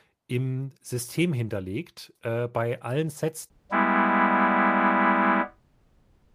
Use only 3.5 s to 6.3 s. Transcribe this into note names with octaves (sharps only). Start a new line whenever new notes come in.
G3 G#3 B3 E4